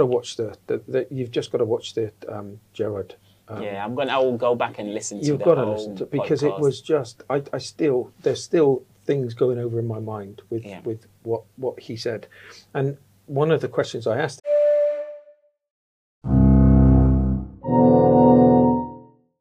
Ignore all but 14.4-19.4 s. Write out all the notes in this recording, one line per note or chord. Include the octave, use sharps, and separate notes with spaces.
D5
C2 G2
E2 B2 D3 B3 C5 A#5